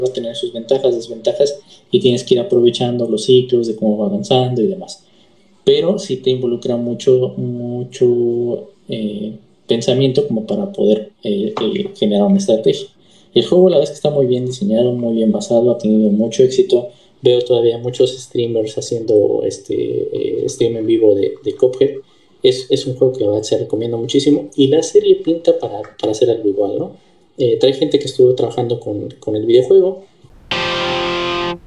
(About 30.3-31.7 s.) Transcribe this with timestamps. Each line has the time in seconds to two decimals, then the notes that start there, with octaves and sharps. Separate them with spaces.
30.52 F3 G4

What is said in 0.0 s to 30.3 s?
va a tener sus ventajas, desventajas, y tienes que ir aprovechando los ciclos de cómo va avanzando y demás. Pero sí te involucra mucho, mucho eh, pensamiento como para poder eh, eh, generar una estrategia. El juego la verdad es que está muy bien diseñado, muy bien basado, ha tenido mucho éxito veo todavía muchos streamers haciendo este eh, stream en vivo de, de Cuphead. Es, es, un juego que la verdad se recomienda muchísimo y la serie pinta para, para hacer algo igual, ¿no? Eh, trae gente que estuvo trabajando con, con, el videojuego.